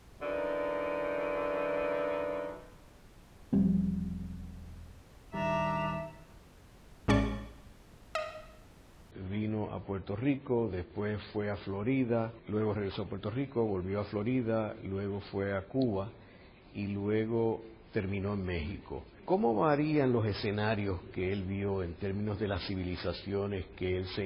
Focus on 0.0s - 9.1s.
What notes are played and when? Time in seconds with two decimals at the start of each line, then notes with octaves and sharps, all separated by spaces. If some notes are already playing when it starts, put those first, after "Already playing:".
0.21 F#2 D3 E3 D#4
3.53 E1 F3 G3 C4
5.34 D1 D#3 G3 D4 E5 A#5
7.08 A1 G#3 C#4 D5 C#6
8.15 D#5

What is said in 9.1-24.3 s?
vino a Puerto Rico, después fue a Florida, luego regresó a Puerto Rico, volvió a Florida, luego fue a Cuba y luego terminó en México. ¿Cómo varían los escenarios que él vio en términos de las civilizaciones que él se